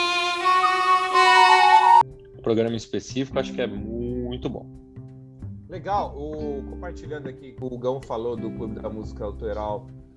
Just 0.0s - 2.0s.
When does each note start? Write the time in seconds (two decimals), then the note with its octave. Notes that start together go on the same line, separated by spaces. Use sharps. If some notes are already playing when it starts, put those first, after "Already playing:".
Already playing: F4
0.44 F#4 C#6
0.62 D#6
0.65 C#6
1.13 F#4 C6
1.25 B5
1.36 A#5
1.47 A5
1.58 G#5
1.70 A5
1.82 B5
1.85 A#5